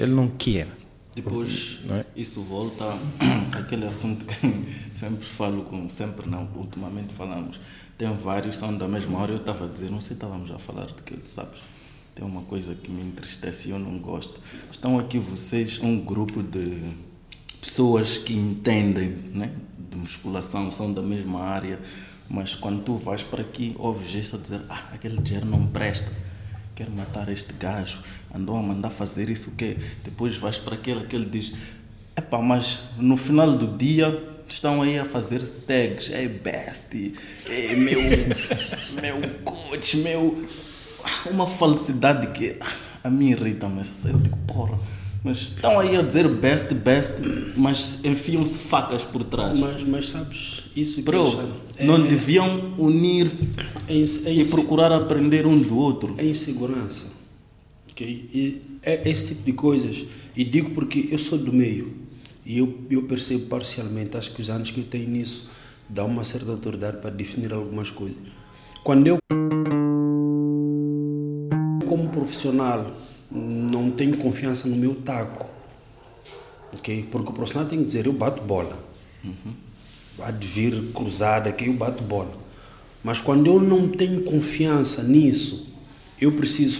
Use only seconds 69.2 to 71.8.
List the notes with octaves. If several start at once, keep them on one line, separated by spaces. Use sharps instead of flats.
D#3
D#3
D#3
D3
D#3